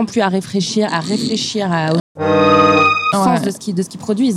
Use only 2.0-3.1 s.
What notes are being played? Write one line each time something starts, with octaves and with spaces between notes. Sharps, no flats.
G2 D#3 D#6